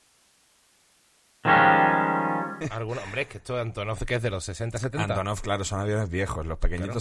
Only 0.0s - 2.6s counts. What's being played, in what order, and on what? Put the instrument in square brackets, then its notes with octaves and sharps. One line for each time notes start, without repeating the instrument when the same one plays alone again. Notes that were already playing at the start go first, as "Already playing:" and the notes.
[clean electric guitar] D#3 F3 G3 G#3 C#4 G4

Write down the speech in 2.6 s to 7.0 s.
Algunos, hombre, es que esto de Antonov que es de los 60, 70. Antonov, claro, son aviones viejos. Los pequeñitos Claro.